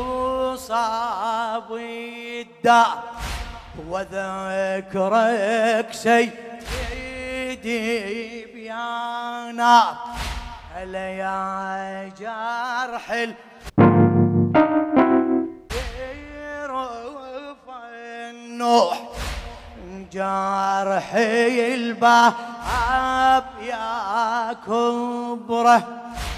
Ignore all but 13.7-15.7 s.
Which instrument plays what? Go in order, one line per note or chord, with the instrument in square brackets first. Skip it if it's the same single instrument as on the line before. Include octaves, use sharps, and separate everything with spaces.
[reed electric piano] G#2 D3 F3 A#3 F4
D4 D#4 F5
C4 E4 F#4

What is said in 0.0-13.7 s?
مصابي الدار. وذكرك سيدي بيانا هلا يا جرح